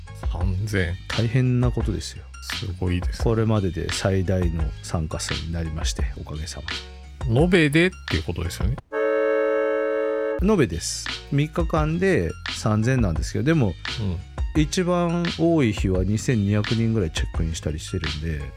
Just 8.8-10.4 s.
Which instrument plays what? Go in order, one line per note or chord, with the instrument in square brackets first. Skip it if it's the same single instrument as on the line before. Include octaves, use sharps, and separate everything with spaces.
[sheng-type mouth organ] D#4 A4 C#5